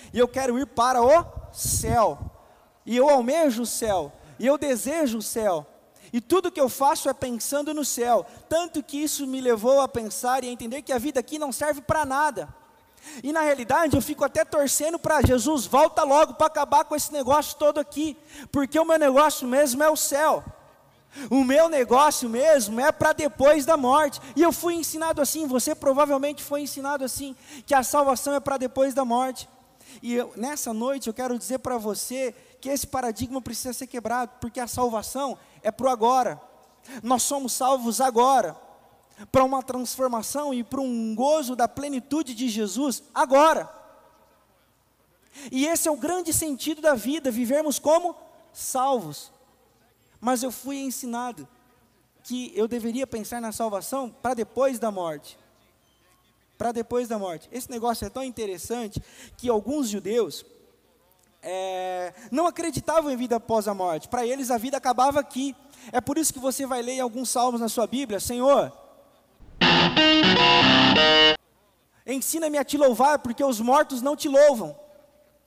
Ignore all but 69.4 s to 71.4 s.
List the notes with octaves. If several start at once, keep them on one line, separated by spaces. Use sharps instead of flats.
E2 F3
D#4
A#2 F#3
F4 B4
G2 C3
A#4 D#5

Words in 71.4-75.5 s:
ensina-me a te louvar, porque os mortos não te louvam.